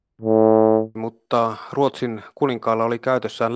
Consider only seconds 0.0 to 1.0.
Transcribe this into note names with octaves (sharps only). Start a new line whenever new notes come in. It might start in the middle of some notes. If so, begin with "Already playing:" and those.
A2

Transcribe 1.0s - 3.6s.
mutta Ruotsin kuninkaalla oli käytössään